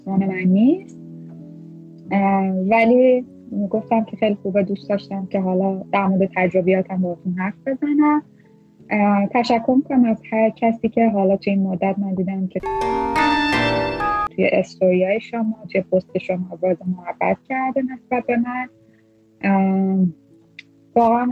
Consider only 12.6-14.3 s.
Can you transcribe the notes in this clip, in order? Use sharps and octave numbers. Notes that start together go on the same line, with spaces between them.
G4 A5
A#3
C#4
D4 D#4 A5
A#2 E3 G4 C5 C7
G#5 D#6 G#6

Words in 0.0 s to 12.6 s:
zone من نیست. ولی گفتم که خیلی خوبه دوست داشتم که حالا در مورد تجربیاتم باهاتون حرف بزنم. تشکر می‌کنم از هر کسی که حالا توی این مدت من دیدم که